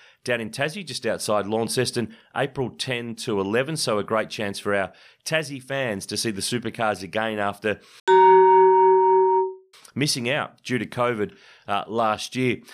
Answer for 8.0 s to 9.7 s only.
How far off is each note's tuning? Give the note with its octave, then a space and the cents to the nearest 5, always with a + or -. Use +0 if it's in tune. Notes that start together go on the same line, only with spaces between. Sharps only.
F#4 +40 A#5 +0